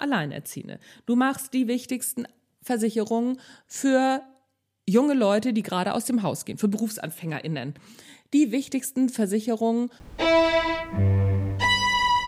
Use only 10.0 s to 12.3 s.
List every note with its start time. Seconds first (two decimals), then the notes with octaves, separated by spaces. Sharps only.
10.19 E4
10.93 G2
11.61 B5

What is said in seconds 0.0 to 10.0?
Alleinerziehende. Du machst die wichtigsten Versicherungen für junge Leute, die gerade aus dem Haus gehen, für BerufsanfängerInnen. Die wichtigsten Versicherungen